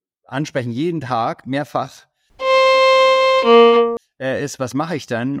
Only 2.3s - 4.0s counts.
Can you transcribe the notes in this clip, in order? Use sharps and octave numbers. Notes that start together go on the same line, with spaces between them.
C5
A#3